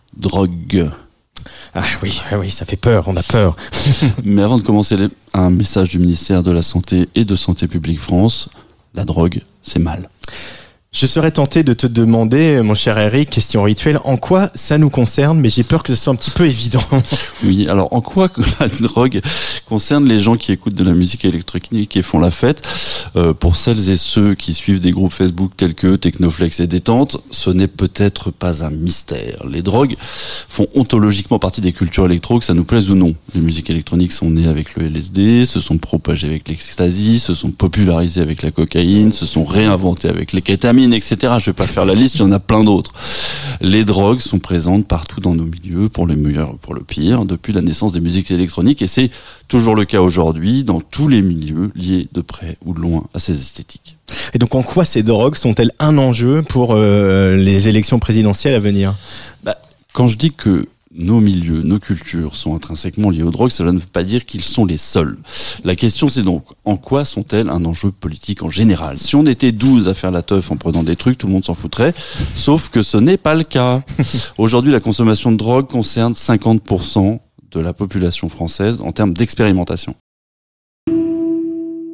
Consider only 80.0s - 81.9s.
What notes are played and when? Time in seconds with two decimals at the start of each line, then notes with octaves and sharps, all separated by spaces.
80.87 E4